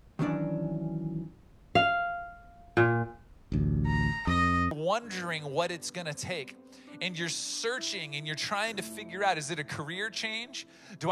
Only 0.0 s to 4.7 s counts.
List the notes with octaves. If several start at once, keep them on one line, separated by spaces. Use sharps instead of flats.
D#3 E3 F#3 C#4 D4 D5
F5
A#2
A1 D2
A#5
F2 D#5